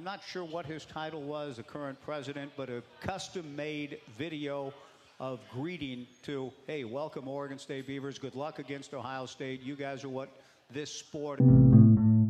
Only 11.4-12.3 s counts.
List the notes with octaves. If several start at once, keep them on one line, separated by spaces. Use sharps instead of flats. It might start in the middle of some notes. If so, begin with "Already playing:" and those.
Already playing: C3 B3
A1
A2
A2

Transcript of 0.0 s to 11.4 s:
not sure what his title was, the current president, but a custom made video of greeting to, hey, welcome, Oregon State Beavers. Good luck against Ohio State. You guys are what this sport